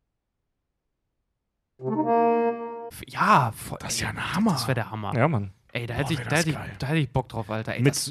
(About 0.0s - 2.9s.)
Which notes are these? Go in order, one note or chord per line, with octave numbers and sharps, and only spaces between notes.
C3
A3
D#4
A#3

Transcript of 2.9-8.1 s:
ja, voll, Das ist ja ein Hammer. Das wäre der Hammer. Ja, Mann. Ey, da Boah, hätte ich, da hätte ich, da hätte ich Bock drauf, Alter. Ey, Mit- das,